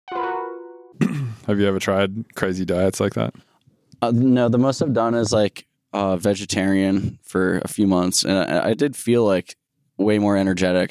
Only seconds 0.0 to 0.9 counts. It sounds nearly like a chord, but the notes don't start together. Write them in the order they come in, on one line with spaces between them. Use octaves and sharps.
F#5 F4 B4 A#4 F#4